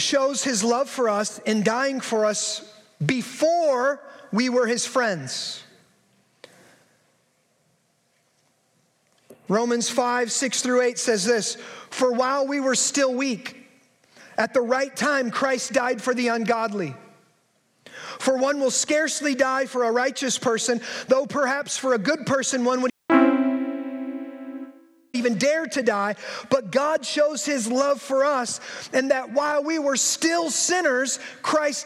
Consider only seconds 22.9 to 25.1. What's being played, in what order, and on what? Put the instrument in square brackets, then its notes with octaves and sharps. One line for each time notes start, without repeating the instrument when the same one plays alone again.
[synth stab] C4 C#4 E4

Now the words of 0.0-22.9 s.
shows his love for us in dying for us before we were his friends. Romans 5, 6 through 8 says this For while we were still weak, at the right time Christ died for the ungodly. For one will scarcely die for a righteous person, though perhaps for a good person one would